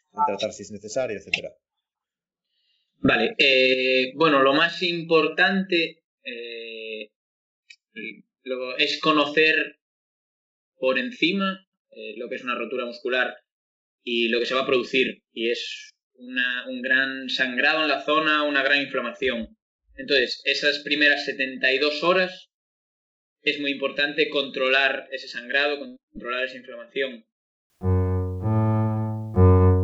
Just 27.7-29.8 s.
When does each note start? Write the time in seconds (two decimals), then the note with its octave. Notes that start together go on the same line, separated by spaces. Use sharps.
27.82 F#2
28.44 A2
29.35 F#2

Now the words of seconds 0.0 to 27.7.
tratar si es necesario, etcétera? Vale, eh, bueno, lo más importante eh, es conocer por encima eh, lo que es una rotura muscular y lo que se va a producir, y es un gran sangrado en la zona, una gran inflamación. Entonces, esas primeras 72 horas es muy importante controlar ese sangrado, controlar esa inflamación.